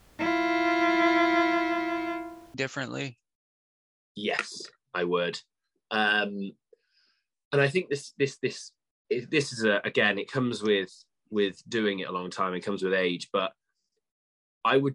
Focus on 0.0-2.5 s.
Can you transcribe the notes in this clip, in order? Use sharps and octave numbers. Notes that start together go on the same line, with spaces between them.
E4 F4